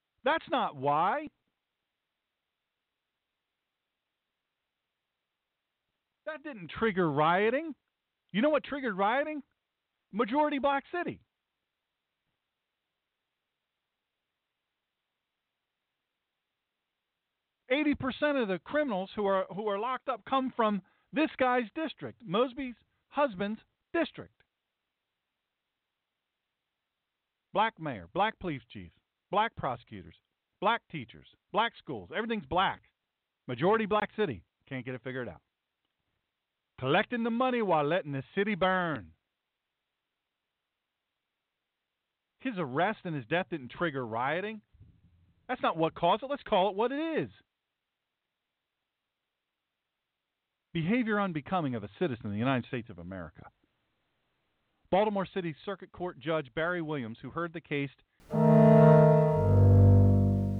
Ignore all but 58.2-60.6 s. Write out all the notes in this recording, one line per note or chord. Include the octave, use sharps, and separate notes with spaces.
D#3 A3
G1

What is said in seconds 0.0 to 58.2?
That's not why. That didn't trigger rioting. You know what triggered rioting? Majority black city. 80% of the criminals who are who are locked up come from this guy's district, Mosby's husband's district. Black mayor, black police chief, black prosecutors, black teachers, black schools, everything's black. Majority black city. Can't get it figured out. Collecting the money while letting the city burn. His arrest and his death didn't trigger rioting. That's not what caused it. Let's call it what it is. behavior unbecoming of a citizen of the United States of America. Baltimore City Circuit Court Judge Barry Williams, who heard the case